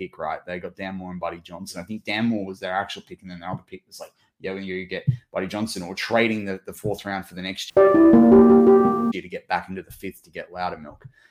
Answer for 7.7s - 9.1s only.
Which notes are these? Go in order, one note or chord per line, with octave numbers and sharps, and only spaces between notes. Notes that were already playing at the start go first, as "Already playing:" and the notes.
G4 D5
E4
A#3
G4
G4
G4
A#3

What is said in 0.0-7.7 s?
pick, right? They got Dan Moore and Buddy Johnson. I think Dan Moore was their actual pick, and then the other pick was like yeah, when you get Buddy Johnson or trading the, the fourth round for the next